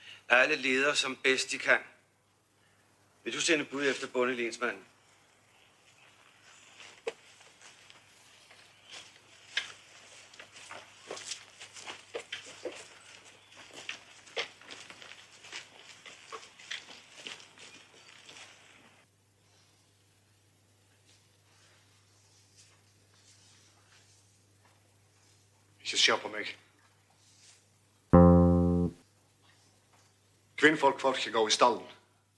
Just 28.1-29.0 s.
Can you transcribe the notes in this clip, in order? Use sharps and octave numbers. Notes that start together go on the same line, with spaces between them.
F2 C4